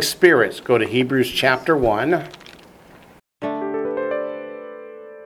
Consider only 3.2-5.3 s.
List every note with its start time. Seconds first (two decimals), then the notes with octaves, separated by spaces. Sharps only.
3.42 D3 A3 D4
3.62 G4
3.74 A4
3.85 B4
3.97 C5
4.11 D5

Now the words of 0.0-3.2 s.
spirits. Go to Hebrews chapter 1.